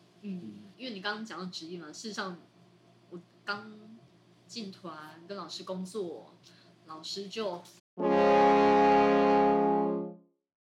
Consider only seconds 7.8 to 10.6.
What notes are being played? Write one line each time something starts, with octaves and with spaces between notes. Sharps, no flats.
F3 G#3 C#4